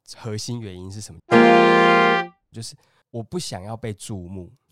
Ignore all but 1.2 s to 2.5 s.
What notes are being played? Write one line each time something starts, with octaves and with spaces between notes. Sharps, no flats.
F3 G#3 A#3 F4 G4 F5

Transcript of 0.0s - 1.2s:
核心原因是什么？